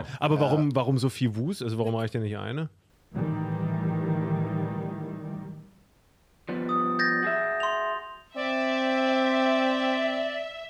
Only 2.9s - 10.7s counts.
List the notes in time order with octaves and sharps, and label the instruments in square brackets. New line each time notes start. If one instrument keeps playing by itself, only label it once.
[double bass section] A2 D#3 E3 G3
[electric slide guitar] F3 G3 B3
[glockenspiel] D#6
G6 A6 A#6
[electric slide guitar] F#4 G#4 E5
[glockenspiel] C6 F7
[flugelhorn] C4 [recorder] D5 [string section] E5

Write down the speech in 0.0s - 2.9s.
genau. Aber warum, warum so viel Wus? Also warum reicht denn nicht eine?